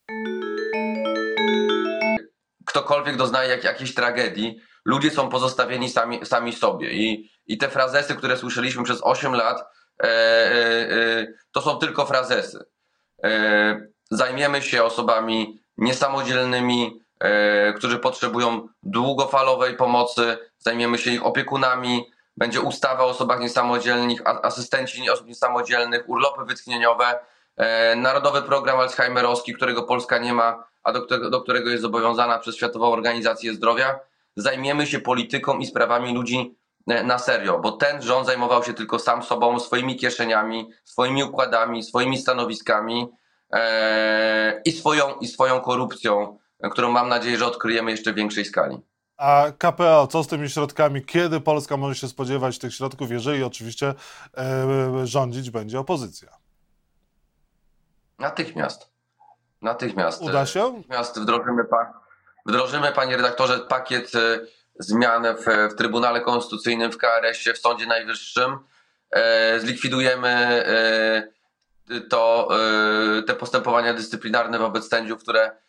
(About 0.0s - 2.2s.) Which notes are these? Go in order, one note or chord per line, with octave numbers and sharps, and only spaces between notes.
A3 A4
F#4
E4 G#4
A4
A3 D#5
C#5
E4
A4
A3 G#4
F#4
G#4
E4 F#4
E5
A3 E5